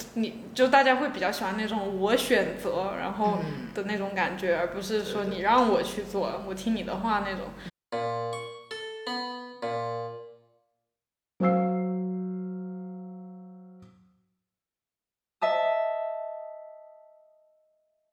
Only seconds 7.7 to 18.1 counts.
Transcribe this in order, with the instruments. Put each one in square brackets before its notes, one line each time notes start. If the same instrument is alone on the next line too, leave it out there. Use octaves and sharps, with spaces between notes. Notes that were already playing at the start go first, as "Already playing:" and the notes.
[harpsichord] A#2
C#6
A4
B3
A#2
[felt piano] F#3 C5 F5 E6 C7
[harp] D#5 E5 A5 D#6